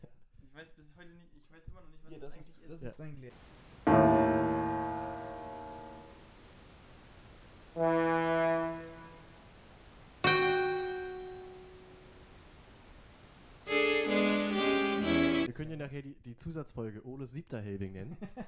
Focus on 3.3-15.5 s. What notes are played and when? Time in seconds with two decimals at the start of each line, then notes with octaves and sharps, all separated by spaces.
3.87 D#2 A2
7.77 E3
10.24 F#4 G5
13.68 D4 G#4 A4
14.07 G#3 B3 D4
14.54 G#3 C#4 G4
15.02 E2 C#4 E4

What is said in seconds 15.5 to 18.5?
Wir können ja nachher die, die Zusatzfolge Oles siebter Helbing nennen.